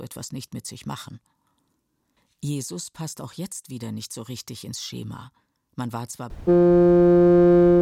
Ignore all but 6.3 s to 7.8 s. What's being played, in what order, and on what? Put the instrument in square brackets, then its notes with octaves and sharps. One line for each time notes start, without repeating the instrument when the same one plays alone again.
[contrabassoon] F3